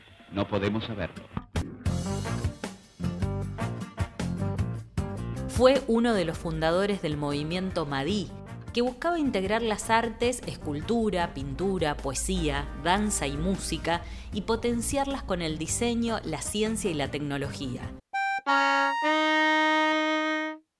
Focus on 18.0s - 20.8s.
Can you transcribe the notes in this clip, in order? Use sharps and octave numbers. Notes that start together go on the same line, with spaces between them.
G5
C#4 A#5
D#4